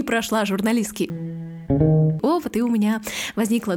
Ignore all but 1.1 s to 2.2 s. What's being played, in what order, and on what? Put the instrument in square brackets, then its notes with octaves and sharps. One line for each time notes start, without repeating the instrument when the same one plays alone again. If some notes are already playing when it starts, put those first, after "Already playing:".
Already playing: [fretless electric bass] E3
C#3
D#3